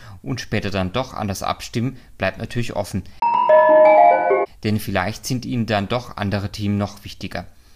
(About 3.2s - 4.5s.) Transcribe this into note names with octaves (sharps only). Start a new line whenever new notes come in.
A#5
B5
D#5
D#4
G#5
F5
C5
G4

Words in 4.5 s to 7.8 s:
denn vielleicht sind ihnen dann doch andere Themen noch wichtiger.